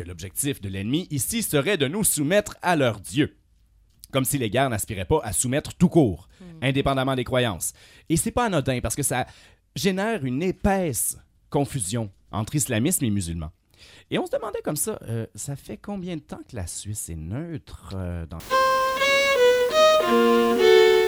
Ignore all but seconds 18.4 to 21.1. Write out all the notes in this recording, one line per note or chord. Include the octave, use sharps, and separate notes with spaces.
C5
C#5
B4
D#5
A#3 F4
F#4 A4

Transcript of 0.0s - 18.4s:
l'objectif de l'ennemi ici serait de nous soumettre à leur Dieu. Comme si les guerres n'aspiraient pas à soumettre tout court, indépendamment des croyances. Et c'est pas anodin parce que ça génère une épaisse confusion entre islamisme et musulmans. Et on se demandait comme ça, euh, ça fait combien de temps que la Suisse est neutre euh, dans